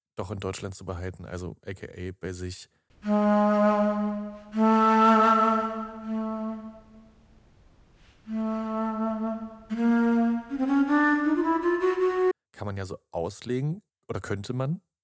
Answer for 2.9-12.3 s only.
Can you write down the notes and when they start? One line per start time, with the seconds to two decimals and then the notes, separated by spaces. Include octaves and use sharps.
3.04 G#3
4.54 A3
6.02 A3
8.27 A3
9.70 A3
9.76 A#3
10.50 C#4
10.58 C4
10.67 C#4
10.87 D4
11.25 D#4
11.36 F4
11.43 E4
11.62 F4
11.80 F#4
12.00 F#4